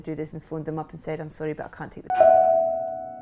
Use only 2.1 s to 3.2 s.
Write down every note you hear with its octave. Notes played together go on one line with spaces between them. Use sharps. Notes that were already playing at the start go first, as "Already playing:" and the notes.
Already playing: F#5
E5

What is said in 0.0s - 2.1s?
do this, and phoned them up and said, I'm sorry, but I can't take the